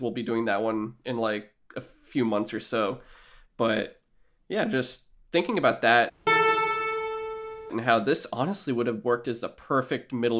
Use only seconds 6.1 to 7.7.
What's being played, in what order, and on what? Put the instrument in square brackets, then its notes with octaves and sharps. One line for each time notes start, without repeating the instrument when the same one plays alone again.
[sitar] A4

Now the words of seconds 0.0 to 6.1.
we'll be doing that one in like a few months or so. But yeah, just thinking about that